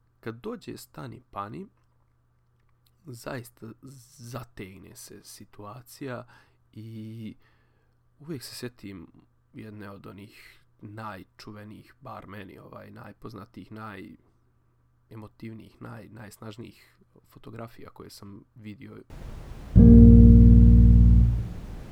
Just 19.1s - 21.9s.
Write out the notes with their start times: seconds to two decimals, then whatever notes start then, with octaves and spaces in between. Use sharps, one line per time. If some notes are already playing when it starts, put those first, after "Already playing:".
19.76 A#1 G2 A#3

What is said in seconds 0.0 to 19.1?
kad dođe stani pani, zaista zategne se situacija i uvijek se sjetim jedne od onih najčuvenijih, bar meni, ovaj, najpoznatijih, najemotivnijih, naj, najsnažnijih fotografija koje sam vidio